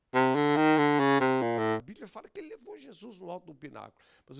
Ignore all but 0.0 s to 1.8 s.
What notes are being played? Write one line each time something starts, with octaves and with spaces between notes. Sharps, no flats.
C3
D3
D#3
D3
C#3
C3
A#2
A2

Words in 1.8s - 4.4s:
Bíblia fala que ele levou Jesus no alto do pináculo, mas